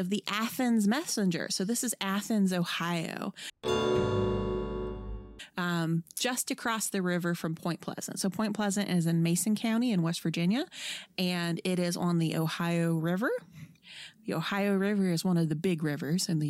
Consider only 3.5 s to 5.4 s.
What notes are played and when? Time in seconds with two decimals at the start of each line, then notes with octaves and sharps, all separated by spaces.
3.64 D2 B2 F5
3.95 G#1 G3